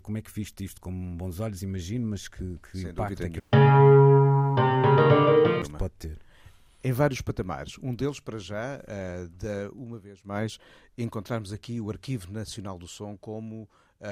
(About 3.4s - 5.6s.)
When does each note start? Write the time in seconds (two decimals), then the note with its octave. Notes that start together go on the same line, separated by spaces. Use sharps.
3.53 C#3
4.57 C3
4.84 C#3
4.98 D#3
5.10 D3
5.27 D#3
5.45 F3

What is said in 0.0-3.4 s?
Como é que viste isto com bons olhos, imagino, mas que, que impacto é que